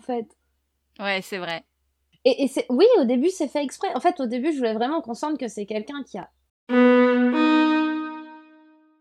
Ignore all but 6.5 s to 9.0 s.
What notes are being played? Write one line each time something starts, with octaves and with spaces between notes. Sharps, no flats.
B3
D#4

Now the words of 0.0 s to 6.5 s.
fait. Ouais, c'est vrai. Et, et c'est, oui, au début, c'est fait exprès. En fait, au début, je voulais vraiment qu'on sente que c'est quelqu'un qui a